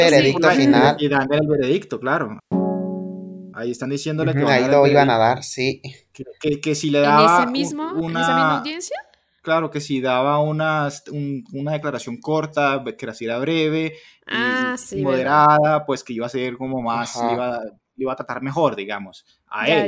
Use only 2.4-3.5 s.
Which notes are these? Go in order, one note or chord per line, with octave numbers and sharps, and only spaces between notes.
F#3 G#3 C#4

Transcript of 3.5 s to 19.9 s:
Ahí están diciéndole que Ujú, van a Ahí lo iban a dar, sí. Que, que, que si le ¿En daba ese mismo, un- en esa misma una, audiencia? claro, que si daba una, un- una declaración corta, que era así era breve, Ah, y sí, moderada, pues que iba a ser como más, iba, iba a tratar mejor, digamos, a Ya, él.